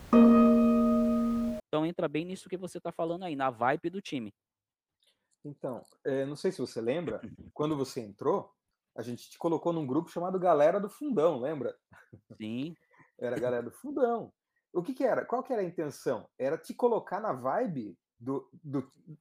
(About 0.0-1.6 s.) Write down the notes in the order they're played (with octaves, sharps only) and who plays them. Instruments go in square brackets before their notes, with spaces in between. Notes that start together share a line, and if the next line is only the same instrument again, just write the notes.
[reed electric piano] A#3 [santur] D#5